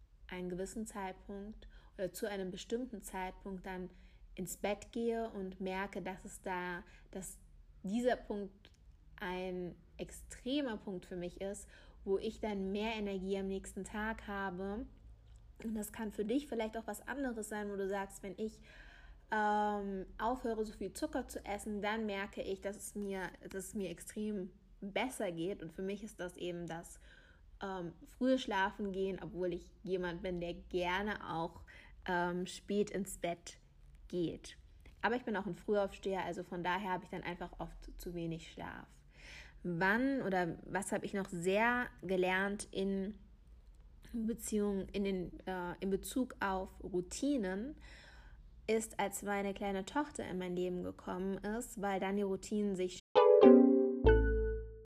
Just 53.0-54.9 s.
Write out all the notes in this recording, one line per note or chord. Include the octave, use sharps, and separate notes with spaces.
G#4 A4 B4 D5
B3 C#4 G4 C5
A1 A4 F#6